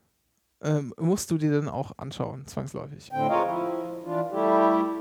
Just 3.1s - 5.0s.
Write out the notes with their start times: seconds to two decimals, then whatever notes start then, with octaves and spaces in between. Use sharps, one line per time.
3.11 A2 D3 C4 G5
3.29 G#3 F4 A#4 C#5 D#5 F5
3.46 F3 E4
4.04 E3 D4 F4
4.31 G3 A3 E4 G4